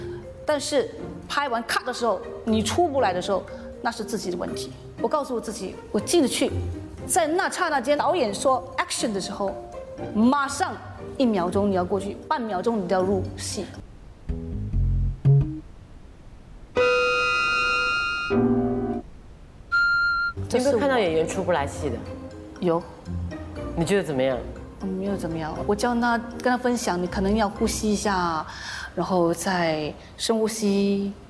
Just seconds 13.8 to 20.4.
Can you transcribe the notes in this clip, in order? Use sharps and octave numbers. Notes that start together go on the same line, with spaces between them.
E2
G#1
F1
C#3
D#4
B4 D#6 F6
A#1 B3 G4
F6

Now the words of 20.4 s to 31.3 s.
有没有看到演员出不来戏的？有，你觉得怎么样？嗯没有怎么样。我教他跟他分享，你可能要呼吸一下，然后再深呼吸、